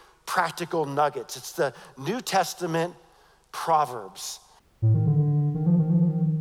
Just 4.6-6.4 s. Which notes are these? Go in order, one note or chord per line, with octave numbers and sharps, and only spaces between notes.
A2
D#3
D3
D#3
F3
D#3
F3
D#3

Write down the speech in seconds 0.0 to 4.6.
practical nuggets. It's the New Testament Proverbs,